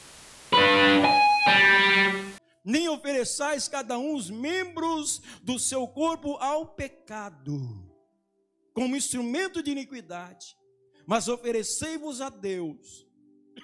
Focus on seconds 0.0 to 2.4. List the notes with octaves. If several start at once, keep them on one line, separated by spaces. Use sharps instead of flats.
D4 B4
G#5
G3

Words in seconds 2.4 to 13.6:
nem ofereçais cada um os membros do seu corpo ao pecado como instrumento de iniquidade, mas oferecei-vos a Deus